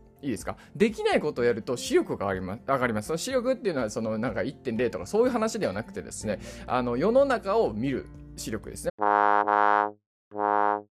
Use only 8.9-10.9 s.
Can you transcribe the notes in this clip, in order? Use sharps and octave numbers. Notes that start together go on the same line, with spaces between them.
G#2
G#2
G#2